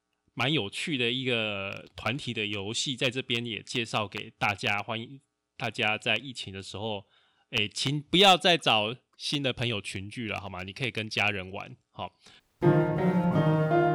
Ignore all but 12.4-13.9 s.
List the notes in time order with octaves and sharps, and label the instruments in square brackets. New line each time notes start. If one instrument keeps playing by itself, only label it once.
[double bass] D#3 [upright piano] F3
[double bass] F3 [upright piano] F#3
[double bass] D#3 [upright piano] D#4
[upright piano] F4